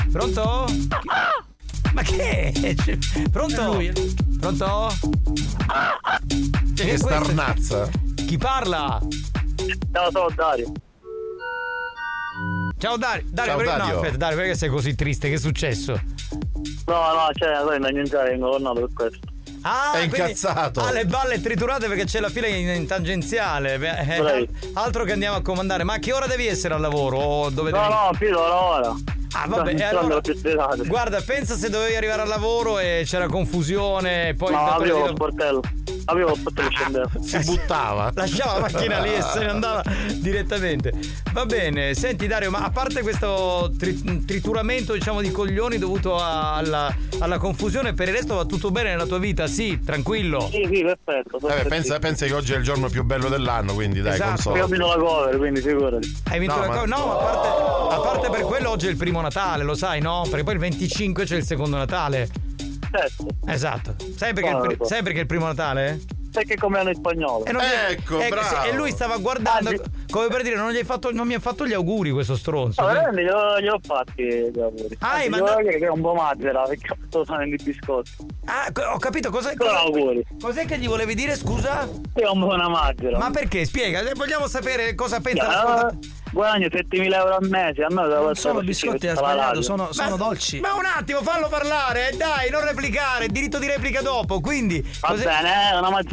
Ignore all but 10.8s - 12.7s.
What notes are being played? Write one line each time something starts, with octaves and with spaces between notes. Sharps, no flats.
F#4 A4
B4 A#5 F6 F#6
A#5 D6 F#6 G6 A#6
G2 C3 F3 B5 F#6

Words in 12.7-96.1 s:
Ciao Dario. Dario, Ciao, perché- Dario. No, aspetta, Dario, perché sei così triste? Che è successo? No, no, cioè, poi non niente, incolonnato per questo. Ah, È incazzato. Ha le balle triturate perché c'è la fila in, in tangenziale. Beh, eh, altro che andiamo a comandare. Ma a che ora devi essere al lavoro? O dove No, devi... no, filo, ora ora. Ah, vabbè, Non e sono allora-. Guarda, pensa se dovevi arrivare al lavoro e c'era confusione. Poi No, di lo sportello. Aprivo lo sportello e scendevo. Si buttava. Lasciava la macchina lì e se ne andava direttamente. Va bene, senti Dario, ma a parte questo tri- trituramento, diciamo, di coglioni dovuto alla, alla confusione, per il resto va tutto bene nella tua vita? Sì, tranquillo. Sì, sì, perfetto. Vabbè, pensa, pensa che oggi è il giorno più bello dell'anno, quindi dai, Esatto. consolo. Io ho vinto la cover, quindi figurati. Hai vinto No, la ma- co- No, ma a parte, a parte per quello oggi è il primo Natale, lo sai, no? Perché poi il 25 c'è il secondo Natale. Certo. Esatto. Sai perché, il, sai perché il primo Natale? Perché come hanno in spagnolo. E, gli- Ecco, eh, bravo. sì, e lui stava guardando come per dire non, gli hai fatto, non mi ha fatto gli auguri questo stronzo. No, veramente glielo, gliel'ho fatti gli auguri. Ah, Anzi, devo dire che è un po' mazzera perché sto usando i biscotti. Ah, ho capito cosa- auguri. cos'è che gli volevi dire, scusa? È un una mazzera. Ma perché? Spiega, eh, vogliamo sapere cosa pensa Ya, l'ascoltatore. guadagno 7.000 euro al mese, a me Non sono biscotti, ha sbagliato, sono, sono Ma- dolci. Ma un attimo, fallo parlare, eh, dai, non replicare, diritto di replica dopo. Quindi. Va cos'è- bene, è una